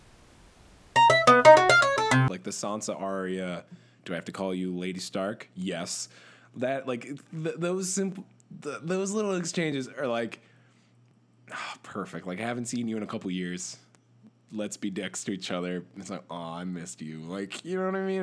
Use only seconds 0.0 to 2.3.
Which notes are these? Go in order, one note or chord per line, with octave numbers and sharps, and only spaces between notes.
A#5
E5
B3
D#4
F#4
F5
C#5
A4
C3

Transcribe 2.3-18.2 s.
Like the Sansa Arya. Do I have to call you Lady Stark? Yes. That like th- those simple th- those little exchanges are like ah, perfect. Like I haven't seen you in a couple years. Let's be dicks to each other. It's like, oh, I missed you. Like, you know what I mean?